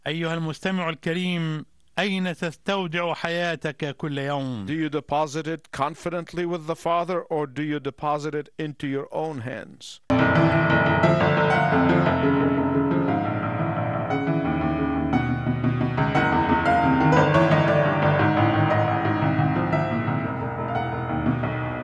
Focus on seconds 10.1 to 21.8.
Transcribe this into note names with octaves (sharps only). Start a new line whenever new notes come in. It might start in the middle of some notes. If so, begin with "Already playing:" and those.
Already playing: A#1 F2 D5
F#1
E3
E3
F#1
F#1
F3 E5
G1
G1
F#5
G1 F5
F2
F3
F1 E5
C#3
F1
F1
C#3
F3
G#2 F5
A#1
A#1
E3
A#1
A#1
C#3 F#5
E3
D#2
D#2
C#3
D#2
B2 F#5
B2
B2
B2
B2
C#2
F#1 F#5
E2
E2
F#1 F5
C3
D#3
B4
G1 C5
E3 C#5
G1 D#5
G1 D5
G2
G1
G#2
A1
D#3
A1 D#5
A1
G#2
C2
C2
F3
F3 E5
A#2
C2
E1
E1
E1
F5
E1 F#5
E1
D#2
B2
B1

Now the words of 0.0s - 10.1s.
أيها المستمع الكريم أين تستودع حياتك كل يوم؟ Do you deposit it confidently with the Father or do you deposit it into your own hands?